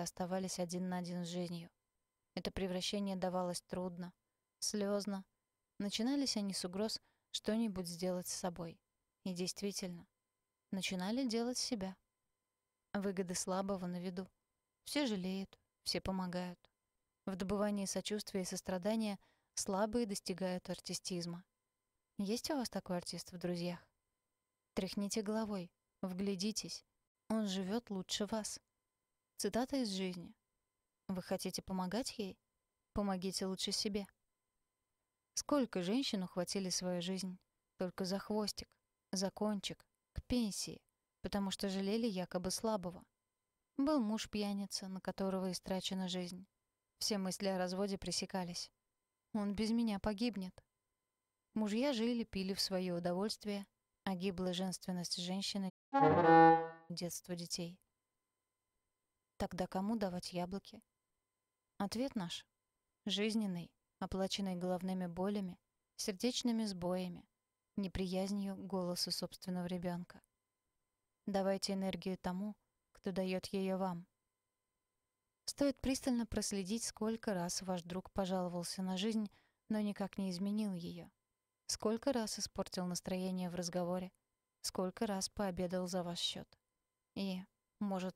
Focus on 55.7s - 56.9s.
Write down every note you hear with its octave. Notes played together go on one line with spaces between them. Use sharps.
C#4
D#3
G2
F3
E3